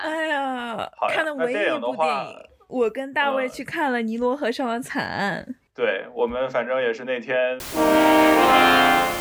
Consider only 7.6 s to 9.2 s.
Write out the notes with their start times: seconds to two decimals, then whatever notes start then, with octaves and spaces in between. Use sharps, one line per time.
7.72 C3 G3 A#3 D#4
8.34 F2 D3 G#3 C4 F4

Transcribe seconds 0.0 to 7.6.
哎呀，看的唯一一部电影。我跟大卫去看了《尼罗河上的惨案》。对我们反正也是那天，